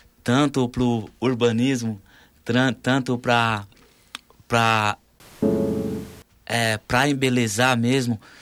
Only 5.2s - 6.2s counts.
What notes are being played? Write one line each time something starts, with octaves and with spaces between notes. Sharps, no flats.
F2 A2 C#3 F#3 G#3 A3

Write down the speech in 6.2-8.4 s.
é, para embelezar mesmo,